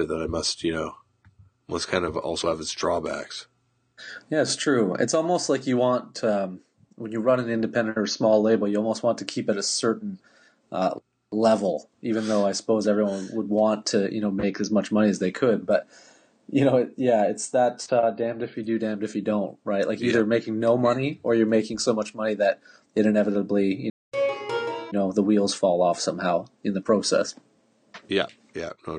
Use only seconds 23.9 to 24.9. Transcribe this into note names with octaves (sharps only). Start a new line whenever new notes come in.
C#4
G#4
A#4
E4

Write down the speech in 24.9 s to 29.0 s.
know, the wheels fall off somehow in the process. Yeah, yeah, no,